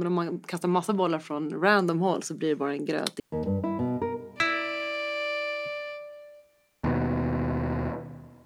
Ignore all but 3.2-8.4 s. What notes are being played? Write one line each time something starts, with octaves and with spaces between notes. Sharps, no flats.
D#2
G2
E4
B2
A#4
E4 D5
D#2 B2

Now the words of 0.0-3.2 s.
Men om man kastar massa bollar från random håll så blir det bara en gröt